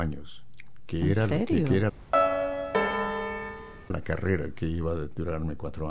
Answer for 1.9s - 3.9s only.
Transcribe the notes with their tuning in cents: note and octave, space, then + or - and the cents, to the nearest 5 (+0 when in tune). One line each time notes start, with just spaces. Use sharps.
C#4 +30 E5 +0
G#3 -40 A4 +15